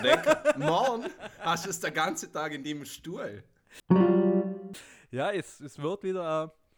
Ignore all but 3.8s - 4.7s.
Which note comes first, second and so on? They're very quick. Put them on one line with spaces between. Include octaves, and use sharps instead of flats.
F#3 G3 F4